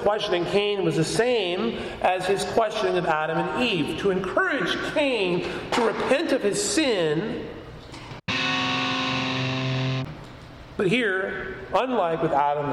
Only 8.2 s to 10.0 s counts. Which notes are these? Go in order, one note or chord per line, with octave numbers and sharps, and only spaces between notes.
C3 F#4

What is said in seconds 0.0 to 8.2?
questioning Cain was the same as his questioning of Adam and Eve to encourage Cain to repent of his sin.